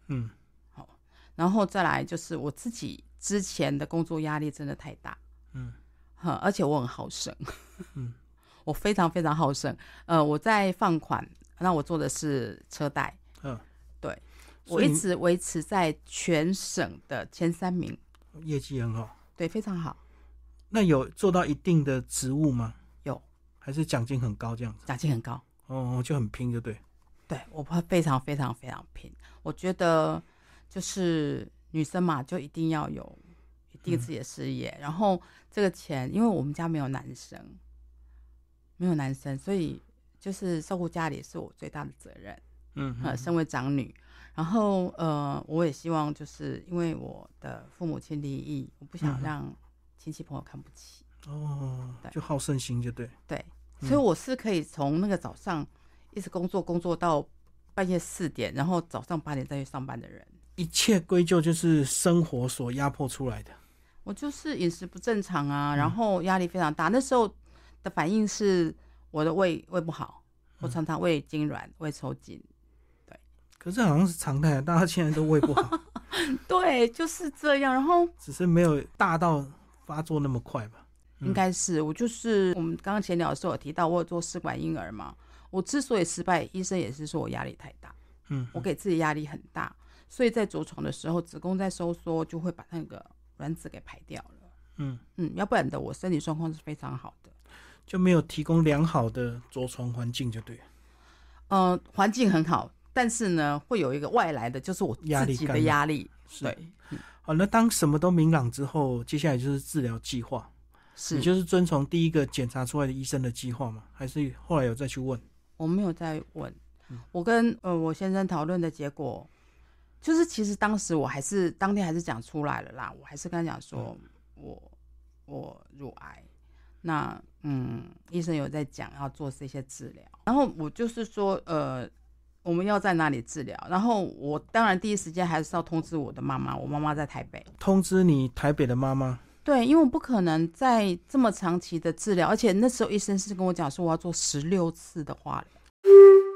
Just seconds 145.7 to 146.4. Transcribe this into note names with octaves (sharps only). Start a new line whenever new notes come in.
G4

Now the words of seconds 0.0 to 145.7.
嗯好然后再来就是我自己之前的工作压力真的太大，嗯，呵，而且我很好胜，嗯，我非常非常好胜。呃，我在放款，那我做的是车贷，嗯，对我一直维持在全省的前三名，业绩很好。对，非常好，那有做到一定的职务吗？有还是奖金很高这样子？奖金很高。哦，就很拼，就对。对我怕非常非常非常拼。我觉得就是女生嘛，就一定要有一定自己的事业。然后这个钱，因为我们家没有男生，没有男生，所以就是照顾家里是我最大的责任。嗯呃，身为长女，然后呃，我也希望就是因为我的父母亲离异，我不想嗯让亲戚朋友看不起。哦对，就好胜心就对。对，所以我是可以从那个早上一直工作工作到半夜四点，然后早上八点再去上班的人。一切归咎就是生活所压迫出来的。我就是饮食不正常啊，然后压力非常大。那时候的反应是我的胃胃不好，我常常胃痉挛、胃抽筋。可是好像是常态，大家现在都胃不好，对，就是这样。然后只是没有大到发作那么快吧。应该是我就是我们刚刚前聊的时候有提到，我有做试管婴儿嘛。我之所以失败，医生也是说我压力太大，嗯，我给自己压力很大，所以在着床的时候，子宫在收缩，就会把那个卵子给排掉了。嗯嗯，要不然的我身体状况是非常好的。就没有提供良好的着床环境，就对嗯。呃，环境很好，但是呢，会有一个外来的，就是我自己的压力对，好，那当什么都明朗之后，接下来就是治疗计划。是你就是遵从第一个检查出来的医生的计划吗？还是后来有再去问？我没有再问，嗯我跟呃我先生讨论的结果，就是其实当时我还是当天还是讲出来了啦，我还是跟他讲说，嗯。我我乳癌，那嗯医生有在讲要做这些治疗，然后我就是说呃我们要在哪里治疗，然后我当然第一时间还是要通知我的妈妈，我妈妈在台北，通知你台北的妈妈。对，因为我不可能在这么长期的治疗，而且那时候医生是跟我讲说我要做十六次的化疗。